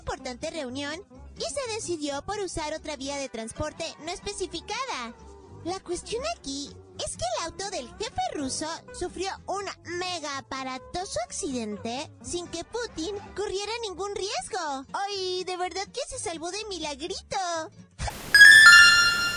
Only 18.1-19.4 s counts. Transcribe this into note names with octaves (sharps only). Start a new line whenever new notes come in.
G#6
A6
A6
F6